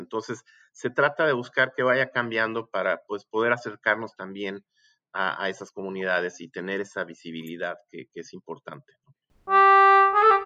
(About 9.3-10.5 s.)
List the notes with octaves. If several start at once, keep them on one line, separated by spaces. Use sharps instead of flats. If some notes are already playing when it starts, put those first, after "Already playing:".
G4
G#4
A4
G4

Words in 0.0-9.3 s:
Entonces, se trata de buscar que vaya cambiando para pues, poder acercarnos también a, esas comunidades y tener esa visibilidad que, es importante.